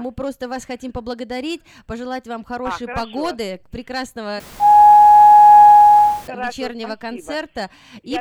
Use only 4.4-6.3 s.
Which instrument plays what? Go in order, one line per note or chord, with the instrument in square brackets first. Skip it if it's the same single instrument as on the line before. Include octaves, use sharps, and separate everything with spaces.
[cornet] G#5